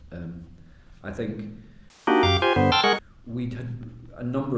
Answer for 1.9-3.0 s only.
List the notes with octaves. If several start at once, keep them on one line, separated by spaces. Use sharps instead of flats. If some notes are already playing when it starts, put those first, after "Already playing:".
A#3 D4 D#4 F#4 G4
F#2 G4 F5 D6
F4 G4 C5 G#5
G2 D3 B3 C5
G5 A5 C6 E6 F6
G#3 G#4 A#4 F#5 C#6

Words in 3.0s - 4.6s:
we'd had a number